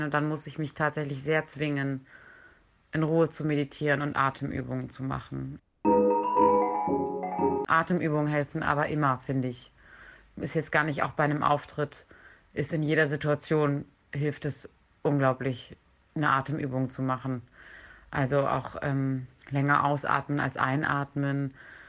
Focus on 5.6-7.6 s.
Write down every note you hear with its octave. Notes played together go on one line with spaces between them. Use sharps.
G#3 D#4 G#4 B4 A#5
A#5
B5
G#3 D#4 G#4 B4 A#5
G#5
F#5
G#5
F#3 C#4 G#4
F#5
G#5
F#3 C#4 G#4 A#5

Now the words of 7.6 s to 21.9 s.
Atemübungen helfen aber immer, finde ich. Ist jetzt gar nicht auch bei einem Auftritt ist in jeder Situation, hilft es unglaublich, eine Atemübung zu machen. Also auch ähm, länger ausatmen als einatmen.